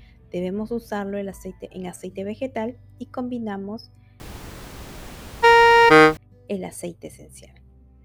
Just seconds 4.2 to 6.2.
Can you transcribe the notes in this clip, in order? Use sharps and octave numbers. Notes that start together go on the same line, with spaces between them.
A#4
D#3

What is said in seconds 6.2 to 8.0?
el aceite esencial.